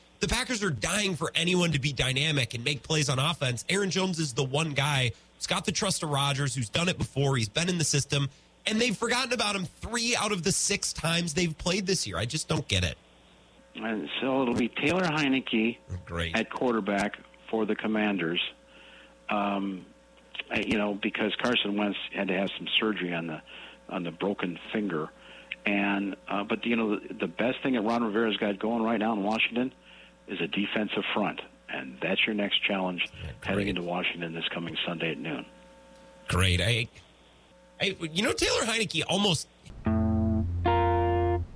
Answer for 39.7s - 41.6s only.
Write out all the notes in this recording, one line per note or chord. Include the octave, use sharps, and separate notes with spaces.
F2 A2
F4 A#4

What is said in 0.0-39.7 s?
The Packers are dying for anyone to be dynamic and make plays on offense. Aaron Jones is the one guy who's got the trust of Rodgers, who's done it before. He's been in the system, and they've forgotten about him three out of the six times they've played this year. I just don't get it. And so it'll be Taylor Heinicke oh, Great. at quarterback for the Commanders. Um, you know, because Carson Wentz had to have some surgery on the on the broken finger, and uh, but you know the, the best thing that Ron Rivera's got going right now in Washington is a defensive front, and that's your next challenge heading into Washington this coming Sunday at noon. Great. I, I, you know, Taylor Heinicke almost